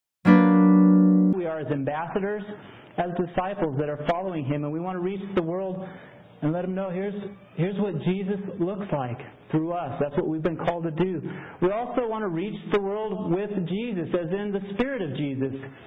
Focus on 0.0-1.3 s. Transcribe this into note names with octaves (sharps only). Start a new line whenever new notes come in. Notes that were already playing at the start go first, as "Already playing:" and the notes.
F#3 A#3 D4 B4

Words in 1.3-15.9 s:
We are as ambassadors, as disciples that are following Him, and we want to reach the world and let them know here's, here's what Jesus looks like through us. That's what we've been called to do. We also want to reach the world with Jesus, as in the Spirit of Jesus.